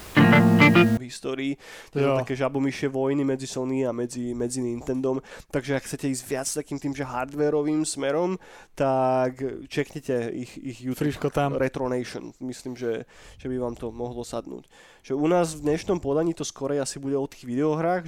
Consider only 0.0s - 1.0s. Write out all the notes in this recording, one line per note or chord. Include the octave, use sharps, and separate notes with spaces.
A2 D3 F3 A#3 D4
D3 D4
D3 D4
F3 F4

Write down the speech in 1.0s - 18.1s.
v histórii. To Jo. také žabomyšie vojny medzi Sony a medzi, medzi Nintendom. Takže ak chcete ísť viac takým tým, že hardwareovým smerom, tak čeknite ich, ich YouTube Friško tam. Retronation. Myslím, že, že by vám to mohlo sadnúť. Že u nás v dnešnom podaní to skorej asi bude o tých videohrách,